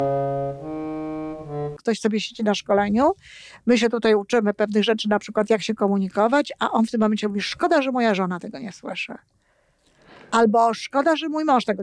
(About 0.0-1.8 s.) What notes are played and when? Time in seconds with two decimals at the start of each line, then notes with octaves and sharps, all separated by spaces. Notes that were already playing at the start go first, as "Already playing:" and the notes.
Already playing: C#3
0.58 D#3
1.36 D#3
1.43 D3